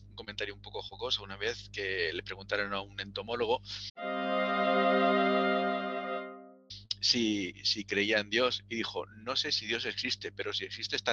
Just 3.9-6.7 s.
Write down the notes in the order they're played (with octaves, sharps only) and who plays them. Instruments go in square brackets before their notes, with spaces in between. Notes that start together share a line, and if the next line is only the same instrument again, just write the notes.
[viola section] G3 C4 D#5 F5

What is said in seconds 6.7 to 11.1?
si, creía en Dios y dijo, no sé si Dios existe, pero si existe está